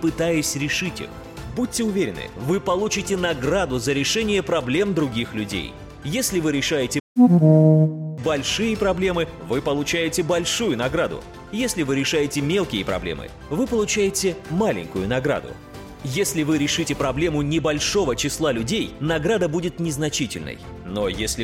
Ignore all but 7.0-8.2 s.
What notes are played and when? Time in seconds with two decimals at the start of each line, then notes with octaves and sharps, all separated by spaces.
7.17 B3
7.28 F3
7.40 D#3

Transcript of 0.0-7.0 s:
пытаясь решить их. Будьте уверены, вы получите награду за решение проблем других людей. Если вы решаете